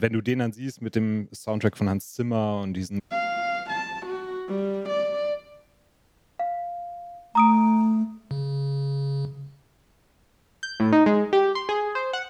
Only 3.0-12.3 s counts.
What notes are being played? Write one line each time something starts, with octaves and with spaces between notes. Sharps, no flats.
F5
A5
F#4
G3
D5
F5
A3 A#5 D#6 D7
C#3
G6
A2
D#4
G#3
G4
C6
G#4
C5
F#5